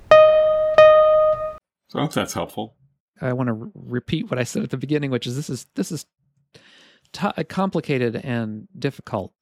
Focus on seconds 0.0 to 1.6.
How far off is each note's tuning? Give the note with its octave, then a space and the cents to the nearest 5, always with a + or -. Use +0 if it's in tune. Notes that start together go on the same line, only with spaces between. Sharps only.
D#5 -5
D#5 -10